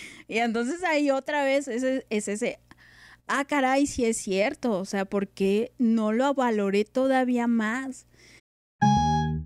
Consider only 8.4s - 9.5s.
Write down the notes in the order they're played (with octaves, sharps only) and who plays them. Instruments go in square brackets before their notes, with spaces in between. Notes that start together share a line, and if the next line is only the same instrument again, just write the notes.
[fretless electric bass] C#3 G#3 [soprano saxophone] G#5
[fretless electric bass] D#2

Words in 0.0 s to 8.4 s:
Y entonces ahí otra vez es ese, ah, caray, sí es cierto, o sea, ¿por qué no lo valoré todavía más?